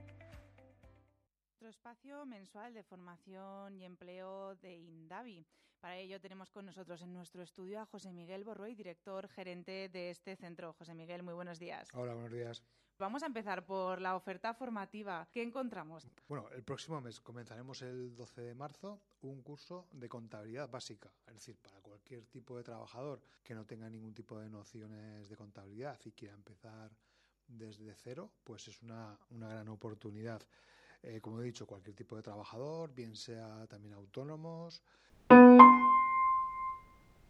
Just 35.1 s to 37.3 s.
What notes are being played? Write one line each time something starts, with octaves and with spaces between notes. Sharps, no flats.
B3
C6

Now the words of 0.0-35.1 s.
Espacio mensual de formación y empleo de Indavi. Para ello tenemos con nosotros en nuestro estudio a José Miguel Borroy, director gerente de este centro. José Miguel, muy buenos días. Hola, buenos días. Vamos a empezar por la oferta formativa. ¿Qué encontramos? Bueno, el próximo mes comenzaremos el 12 de marzo un curso de contabilidad básica, es decir, para cualquier tipo de trabajador que no tenga ningún tipo de nociones de contabilidad y quiera empezar desde cero, pues es una, una gran oportunidad. Eh, como he dicho, cualquier tipo de trabajador, bien sea también autónomos,